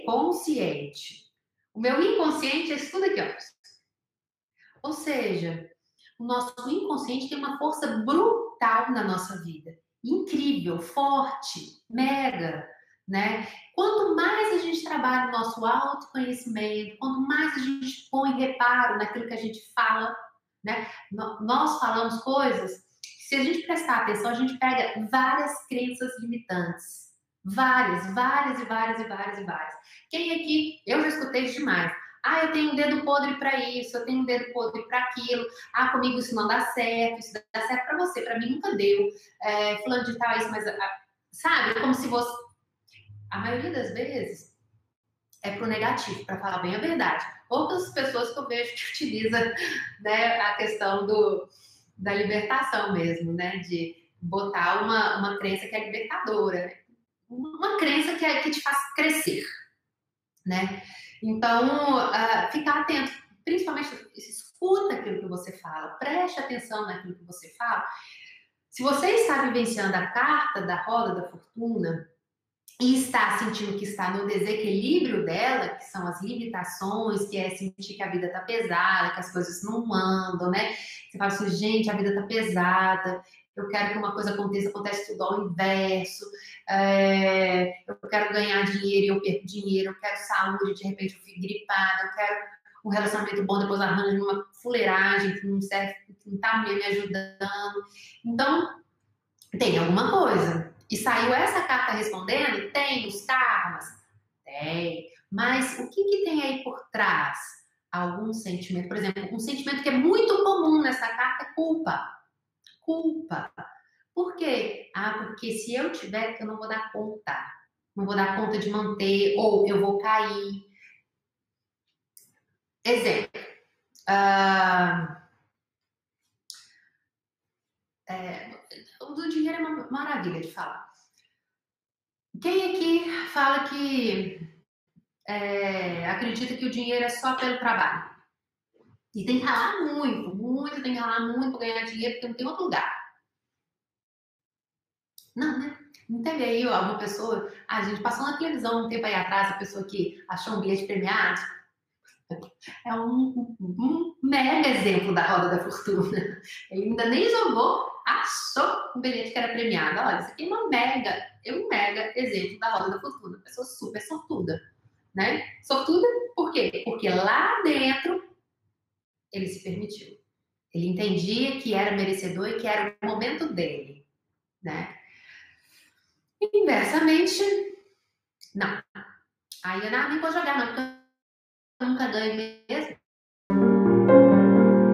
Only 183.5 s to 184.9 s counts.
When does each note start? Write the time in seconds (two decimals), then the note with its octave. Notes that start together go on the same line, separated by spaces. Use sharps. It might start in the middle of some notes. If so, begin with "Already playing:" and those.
Already playing: G3 C#4
183.61 A#3
183.86 A#2
184.08 C#4 C5
184.32 G3
184.56 A#3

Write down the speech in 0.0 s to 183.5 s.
consciente. O meu inconsciente é isso tudo aqui, ó. Ou seja, o nosso inconsciente tem uma força brutal na nossa vida. Incrível, forte, mega né? Quanto mais a gente trabalha o nosso autoconhecimento, quanto mais a gente põe reparo naquilo que a gente fala, né? Nós falamos coisas, se a gente prestar atenção, a gente pega várias crenças limitantes. Várias, várias e várias e várias e várias. Quem aqui, eu já escutei demais. Ah, eu tenho um dedo podre para isso, eu tenho um dedo podre para aquilo. Ah, comigo isso não dá certo, isso dá certo para você, para mim nunca deu. É, fulano de tal, isso, mas ah, sabe? Como se você a maioria das vezes é pro negativo, para falar bem a verdade. Poucas pessoas que eu vejo que utilizam né, a questão do, da libertação mesmo, né? De botar uma, uma crença que é libertadora, uma crença que, é, que te faz crescer, né? Então, uh, ficar atento, principalmente escuta aquilo que você fala, preste atenção naquilo que você fala. Se você está vivenciando a carta da roda da fortuna, e está sentindo que está no desequilíbrio dela, que são as limitações, que é sentir que a vida tá pesada, que as coisas não andam, né? Você fala assim, gente, a vida tá pesada, eu quero que uma coisa aconteça, acontece tudo ao inverso, é, eu quero ganhar dinheiro e eu perco dinheiro, eu quero saúde, de repente eu fico gripada, eu quero um relacionamento bom, depois arranjo uma fuleiragem que não serve, que não tá me ajudando. Então, tem alguma coisa. E saiu essa carta respondendo? Tem os karmas? Tem. Mas o que, que tem aí por trás? Algum sentimento, por exemplo, um sentimento que é muito comum nessa carta é culpa. Culpa. Por quê? Ah, porque se eu tiver, eu não vou dar conta. Não vou dar conta de manter, ou eu vou cair. Exemplo. Uh, é, o do dinheiro é uma maravilha de falar. Quem aqui fala que é, acredita que o dinheiro é só pelo trabalho? E tem que ralar muito, muito, tem que ralar muito para ganhar dinheiro, porque não tem outro lugar. Não, né? Não teve aí alguma pessoa. A gente passou na televisão um tempo aí atrás, a pessoa que achou um bilhete premiado é um, um, mega exemplo da roda da fortuna. Ele ainda nem jogou, achou um bilhete que era premiado. Olha, isso aqui é uma mega é um mega exemplo da roda da fortuna. Pessoa super sortuda, né? Sortuda por quê? Porque lá dentro ele se permitiu. Ele entendia que era merecedor e que era o momento dele, né? Inversamente, não. Aí eu não, nem vou jogar, não, porque nunca ganho mesmo.